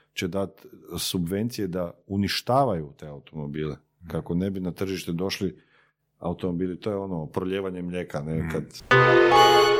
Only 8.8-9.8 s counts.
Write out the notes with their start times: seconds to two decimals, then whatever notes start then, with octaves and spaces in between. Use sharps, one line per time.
8.91 C3 B3 F4 A4 D#5
9.32 G#4 C#6 F#6